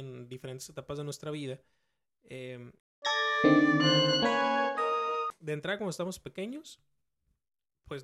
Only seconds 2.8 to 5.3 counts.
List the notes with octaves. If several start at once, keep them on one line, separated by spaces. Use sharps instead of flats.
A4 D5 G#6 A#6
D3 D#3 C4
C5 F#6
A#3 C#4 B4 C#5 G#5
A#4 D#5 D#6